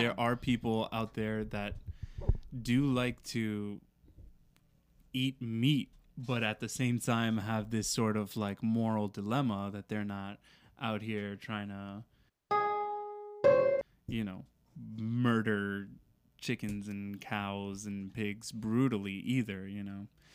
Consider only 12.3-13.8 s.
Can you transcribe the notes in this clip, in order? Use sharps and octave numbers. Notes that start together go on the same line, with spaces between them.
G#4
C5 C#5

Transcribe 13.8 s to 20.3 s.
you know, murder chickens and cows and pigs brutally either, you know.